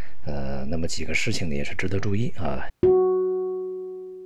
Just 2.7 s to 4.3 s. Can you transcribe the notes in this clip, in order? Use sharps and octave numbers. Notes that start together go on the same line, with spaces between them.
F#4